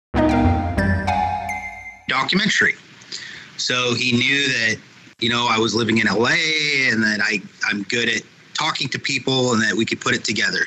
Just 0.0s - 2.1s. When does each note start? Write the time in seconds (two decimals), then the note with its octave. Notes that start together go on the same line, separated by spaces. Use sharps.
0.14 C#2 A#2 B3 D#4 D#5
0.29 A#4 F5 G5
0.45 F2
0.77 A1 F#2 G3 G6 A6
1.07 F5 F#5 G#5
1.49 C7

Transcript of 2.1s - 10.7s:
documentary. So he knew that you know I was living in LA and that I I'm good at talking to people and that we could put it together.